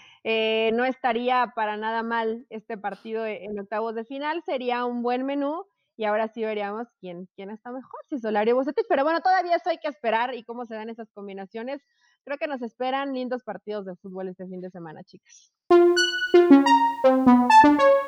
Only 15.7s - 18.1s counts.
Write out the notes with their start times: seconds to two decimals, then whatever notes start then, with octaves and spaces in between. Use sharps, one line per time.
15.71 F4
15.96 F#6
16.34 F4
16.50 C#4
16.66 A#5
17.04 C4
17.26 B3
17.50 A5
17.64 D4
17.79 C#5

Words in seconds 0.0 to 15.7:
eh, no estaría para nada mal este partido en octavos de final, sería un buen menú y ahora sí veríamos quién, quién está mejor, si Solari o Bucetich, pero bueno, todavía eso hay que esperar y cómo se dan esas combinaciones. Creo que nos esperan lindos partidos de fútbol este fin de semana, chicas.